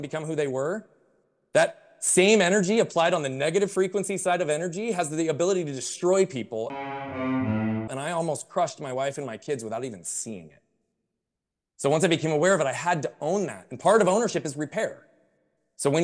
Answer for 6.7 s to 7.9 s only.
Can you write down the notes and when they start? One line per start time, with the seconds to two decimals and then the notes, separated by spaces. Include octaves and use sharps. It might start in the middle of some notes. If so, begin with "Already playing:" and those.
Already playing: C#3
7.11 C3
7.43 A2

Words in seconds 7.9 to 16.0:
And I almost crushed my wife and my kids without even seeing it. So once I became aware of it, I had to own that. And part of ownership is repair. So when